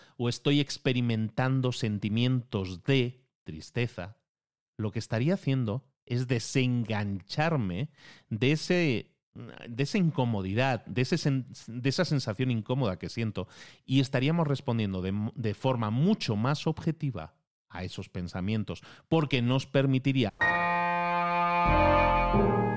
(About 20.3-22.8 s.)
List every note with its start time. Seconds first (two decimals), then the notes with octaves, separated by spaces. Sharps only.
20.41 F3 A#6
21.66 F1 D#4 D5
22.33 D#1 G#4